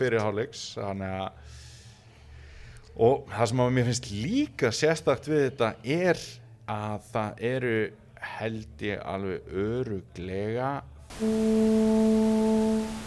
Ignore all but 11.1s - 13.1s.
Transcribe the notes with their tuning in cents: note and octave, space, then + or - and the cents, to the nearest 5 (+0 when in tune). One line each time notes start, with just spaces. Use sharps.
A3 -5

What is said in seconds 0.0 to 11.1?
fyrir hálfleiks. Þannig að og það sem að mér finnst líka sérstakt við þetta er að það eru held ég alveg öruglega